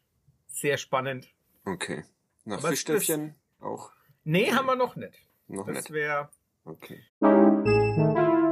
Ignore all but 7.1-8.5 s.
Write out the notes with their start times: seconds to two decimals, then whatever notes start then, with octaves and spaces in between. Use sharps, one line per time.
7.21 G#3 C#4 D#4 E4 G4
7.65 A1 G#4 E7
7.96 D#3 A3
8.14 E4 F4